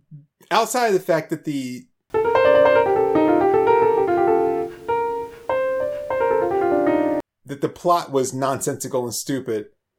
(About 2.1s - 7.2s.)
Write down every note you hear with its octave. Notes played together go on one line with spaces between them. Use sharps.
A4
A#4
C5
D5
D5
C5
A#4
G4
A4
D#4
F4
G4
A4
A#4
A4
G4
F4
G4
A4
A#4
C5
D5
C5
A#4
A4
F4
G4
F4
D4
D#4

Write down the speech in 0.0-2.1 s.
outside of the fact that the